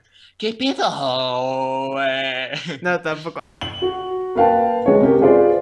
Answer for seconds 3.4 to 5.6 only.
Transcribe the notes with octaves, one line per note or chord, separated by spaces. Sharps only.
F#7
F#4
A#3 B4 F5 G5 A5
G#3 C#5
C3 C#4 G4 A#4
F4 G#4 B4 C5 D5